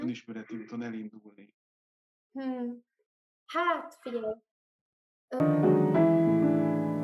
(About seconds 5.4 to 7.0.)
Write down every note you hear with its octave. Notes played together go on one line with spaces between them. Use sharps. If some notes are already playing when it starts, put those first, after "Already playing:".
Already playing: D3 D#3 F3 D4 D#4
F#3 G#3 F#4
E3 E4
A2
D4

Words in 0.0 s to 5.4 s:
önismereti úton elindulni? Hmm. Hát, figyelj,